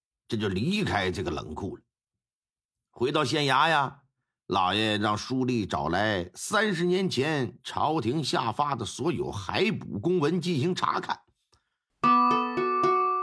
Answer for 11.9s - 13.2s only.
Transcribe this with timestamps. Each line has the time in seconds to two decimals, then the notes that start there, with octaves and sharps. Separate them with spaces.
12.04 B3 D6
12.31 A4
12.57 F#4
12.83 F#4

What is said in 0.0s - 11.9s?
这就离开这个冷库了。回到县衙呀，老爷让书吏找来三十年前朝廷下发的所有海捕公文进行查看。